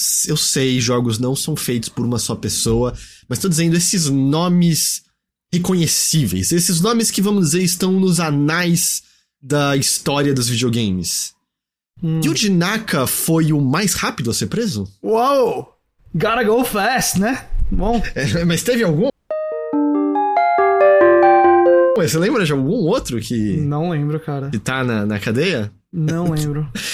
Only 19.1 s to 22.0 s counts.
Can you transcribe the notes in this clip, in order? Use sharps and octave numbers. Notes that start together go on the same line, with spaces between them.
D#5
A#4
D4
G4
G#5
F5
G4
D5
F4
G5
F4
C5